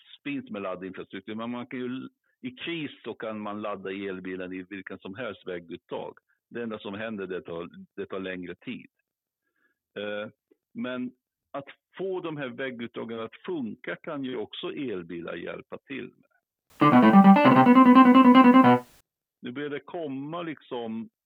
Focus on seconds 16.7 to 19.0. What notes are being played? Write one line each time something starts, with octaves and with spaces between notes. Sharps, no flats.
D3 D4
B2 B3
A2 A3
G3
G3
D4
C3 C4
B3
C3 C4
B3
C4
B3
C4
B3
C4
B3
C4
B3
C4
B2 B3